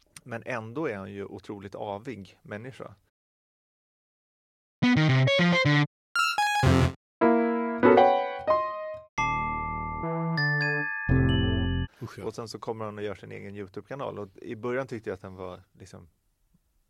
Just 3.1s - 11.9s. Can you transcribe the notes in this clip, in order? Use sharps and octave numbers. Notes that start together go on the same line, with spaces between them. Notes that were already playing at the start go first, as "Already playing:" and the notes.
B3
D#3
C3
C#5
F3
C5
D3
E6 F6
G#5
F2 C3
A#3 E4
B3 C#4 F#4 A4 A#4
B4 C#5 F#5 G5
D#5 C6
D#1 A5 D6 C7
E3
D3 A6
G#6 D#7
F1 A2 C3
F#7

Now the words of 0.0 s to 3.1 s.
Men ändå är han ju otroligt avig människa.